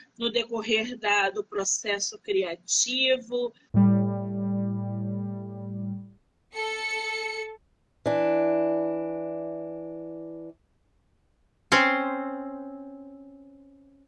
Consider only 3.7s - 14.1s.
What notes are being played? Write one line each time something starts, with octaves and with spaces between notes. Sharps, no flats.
A2 G3
A4 C#7
E3 D4
C4 C#4 C5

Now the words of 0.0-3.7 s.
no decorrer da, do processo criativo?